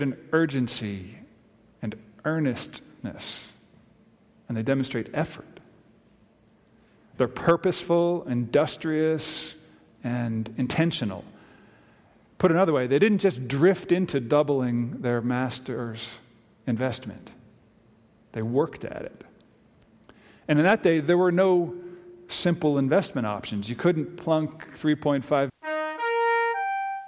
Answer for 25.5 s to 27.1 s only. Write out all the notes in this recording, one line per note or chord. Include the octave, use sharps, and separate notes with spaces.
D#4
A#4
G5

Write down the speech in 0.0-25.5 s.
an urgency and earnestness, and they demonstrate effort. They're purposeful, industrious, and intentional. Put another way, they didn't just drift into doubling their master's investment, they worked at it. And in that day, there were no simple investment options. You couldn't plunk $3.5